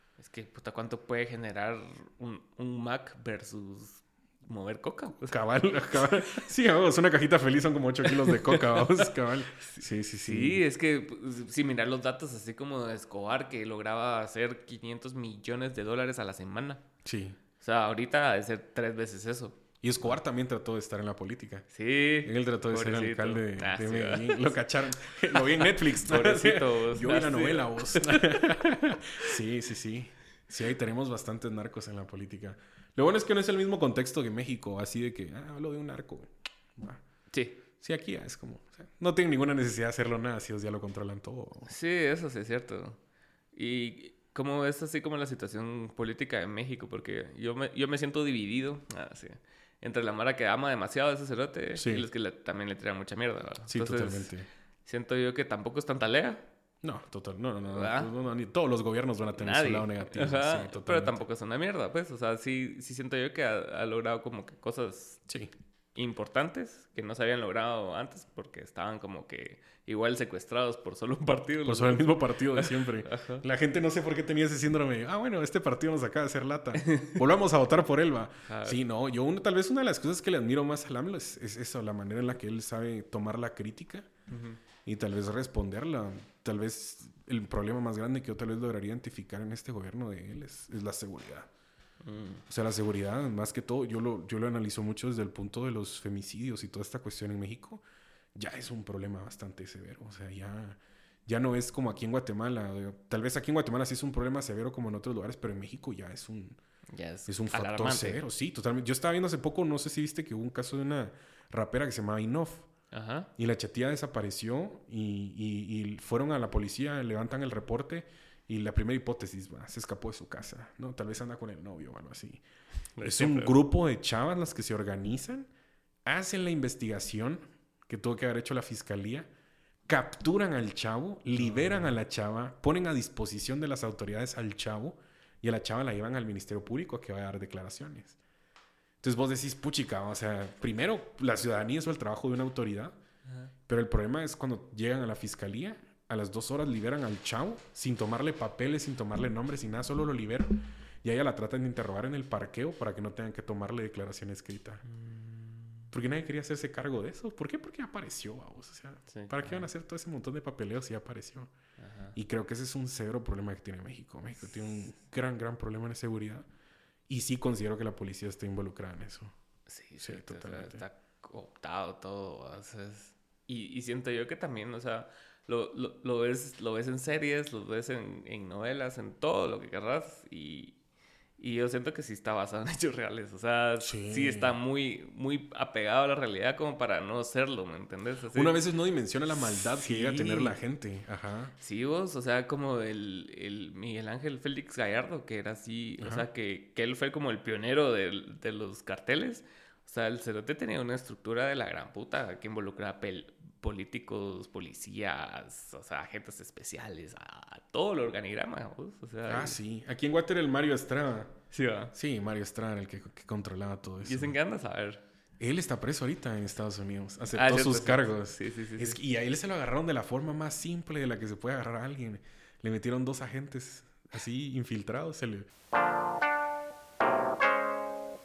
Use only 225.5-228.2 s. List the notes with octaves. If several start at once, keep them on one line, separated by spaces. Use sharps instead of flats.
A#2 D3 F3 D4
D4 F#5
B1 A2 C3 A#3
G#3 C#4 C5 C#5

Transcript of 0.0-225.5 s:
Es que, puta, ¿cuánto puede generar un, un Mac versus mover coca. Cabal, cabal. Sí, vamos, una cajita feliz son como 8 kilos de coca, vamos, cabal. Sí, sí, sí. Sí, es que, pues, si mirar los datos así como de Escobar, que lograba hacer 500 millones de dólares a la semana. Sí. O sea, ahorita debe ser tres veces eso. Y Escobar también trató de estar en la política. Sí. Él trató de ser alcalde de, ah, Medellín. Lo cacharon. Lo vi en Netflix. Pobrecito. Yo vi la novela, vos. sí, sí, sí. Sí, ahí tenemos bastantes narcos en la política. Lo bueno es que no es el mismo contexto que México, así de que, ah, hablo de un narco. Sí. Sí, aquí es como, no tienen ninguna necesidad de hacerlo nada si ellos ya lo controlan todo. Sí, eso sí es cierto. Y como es así como la situación política en México, porque yo me, yo me siento dividido ah, entre la Mara que ama demasiado a ese cerote y los que también le tiran mucha mierda. Sí, totalmente. Siento yo que tampoco es tanta lea no, total, no, no, no, ni todos los gobiernos van a tener su lado negativo. pero tampoco es una mierda, pues, o sea, sí, sí siento yo que ha, logrado como que cosas sí. Importantes que no se habían logrado antes porque estaban como que igual secuestrados por solo un partido. Por solo el mismo partido de siempre. La gente no sé por qué tenía ese síndrome. Ah, bueno, este partido nos acaba de hacer lata. Volvamos a votar por él, va. Sí, no, yo tal vez una de las cosas que le admiro más al AMLO es, eso, la manera en la que él sabe tomar la crítica y tal vez responderla. Tal vez el problema más grande que yo tal vez lograría identificar en este gobierno de él es, la seguridad. Mm. O sea, la seguridad, más que todo, yo lo, yo lo analizo mucho desde el punto de los femicidios y toda esta cuestión en México, ya es un problema bastante severo. O sea, ya, ya no es como aquí en Guatemala. Tal vez aquí en Guatemala sí es un problema severo como en otros lugares, pero en México ya es un, es, un factor severo. Sí, totalmente. Yo estaba viendo hace poco, no sé si viste que hubo un caso de una rapera que se llamaba Inoff Ajá. Y la chatía desapareció y, y, fueron a la policía, levantan el reporte y la primera hipótesis, va, se escapó de su casa, ¿no? Tal vez anda con el novio o algo así. es un grupo de chavas las que se organizan, hacen la investigación que tuvo que haber hecho la fiscalía, capturan al chavo, liberan a la chava, ponen a disposición de las autoridades al chavo y a la chava la llevan al Ministerio Público a que vaya a dar declaraciones. Entonces vos decís, puchica, o sea, primero la ciudadanía es el trabajo de una autoridad, pero el problema es cuando llegan a la fiscalía, a las dos horas liberan al chavo sin tomarle papeles, sin tomarle nombres, sin nada, solo lo liberan y a ella la tratan de interrogar en el parqueo para que no tengan que tomarle declaración escrita. Mm. Porque nadie quería hacerse cargo de eso. ¿Por qué? Porque apareció, vos. O sea, ¿para qué van a hacer todo ese montón de papeleo si apareció? Y creo que ese es un severo problema que tiene México. México tiene un gran, gran problema de seguridad. Y sí considero que la policía está involucrada en eso. Sí, sí, totalmente. Está cooptado todo. y, y, siento yo que también, o sea, lo, lo, lo, ves, lo ves en series, lo ves en, en novelas, en todo lo que querrás. Y, y yo siento que sí está basado en hechos reales. O sea, sí, está muy, muy apegado a la realidad como para no serlo, ¿me entendés? Una vez no dimensiona la maldad que llega a tener la gente. Ajá. Sí, vos, o sea, como el, el Miguel Ángel Félix Gallardo, que era así, o sea, que, que, él fue como el pionero de, de los carteles. O sea, el cerote tenía una estructura de la gran puta que involucraba políticos, policías, o sea, agentes especiales, a, todo el organigrama. O sea, ah, sí. Aquí en Water el Mario Estrada. Sí, ¿va? Sí, Mario Estrada, el que, controlaba todo eso. ¿Y andas a ver? Él está preso ahorita en Estados Unidos. Aceptó ah, sus cargos. Sí, sí, sí, y a él se lo agarraron de la forma más simple de la que se puede agarrar a alguien. Le metieron dos agentes así infiltrados